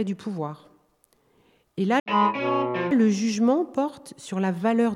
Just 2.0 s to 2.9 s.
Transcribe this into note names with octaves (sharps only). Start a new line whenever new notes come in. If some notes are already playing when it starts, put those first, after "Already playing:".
A2 G#3 B5
B2 C#4
F3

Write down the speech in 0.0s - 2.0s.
du pouvoir. Et là,